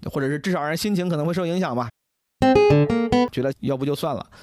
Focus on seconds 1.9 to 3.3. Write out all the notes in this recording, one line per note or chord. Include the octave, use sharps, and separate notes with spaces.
C4
G#4
D3
A#3
B3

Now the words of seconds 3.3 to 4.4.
觉得要不就算了。